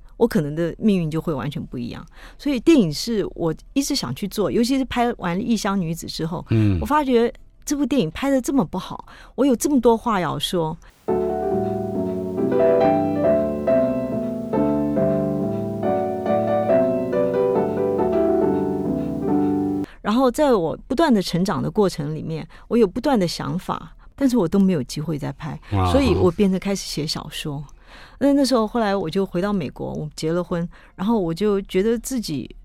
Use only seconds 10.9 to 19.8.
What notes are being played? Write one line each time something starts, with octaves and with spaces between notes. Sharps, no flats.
D2 D3 F#3 A3 F#4 A4
F#4
G4
A2 G3 F#4
F#2 F#3 A3
C2 C3 F#3 A3 E4 G4
G4 B4
E5
B4 D5
G2 E3 A3 E5 G5
D5
D2 D3 F#3 A3 C5 E5
C2 B2 A3 C5 E5
E2 B2 A3
D2 D3 A3 A4 C5
D2 D3 G3 C5 E5
A2 G3
F#2 F#3 A3 D5 F#5
A2 F#3 A3 D5 F#5
D5 F#5
D5
C2 B2 F#3 C5 E5
C2 C3 F#3 B4 D5
G4 B4
G2 D3 F#3 A3 F#4 A4
G4 B4
D2 D3 F#3 A3 F#4 A4
E4 G4
F#4
F#2 D3 G3 F#4 A4
D2 C3 E3
G4
G2 D3 G3 F#4 A4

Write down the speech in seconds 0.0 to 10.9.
我可能的命运就会完全不一样，所以电影是我一直想去做，尤其是拍完《异乡女子》之后，嗯，我发觉这部电影拍的这么不好，我有这么多话要说，